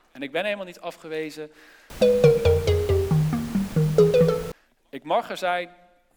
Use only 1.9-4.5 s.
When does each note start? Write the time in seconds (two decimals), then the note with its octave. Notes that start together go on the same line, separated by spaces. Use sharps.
2.01 G#3 B4
2.24 D3 A#4
2.45 F2 A#4
2.67 F2 G#4
2.89 F2 G4
3.11 D#3
3.33 A#3
3.55 G3
3.76 D#3
3.98 E3 G#4
4.14 B4
4.21 E3
4.28 A4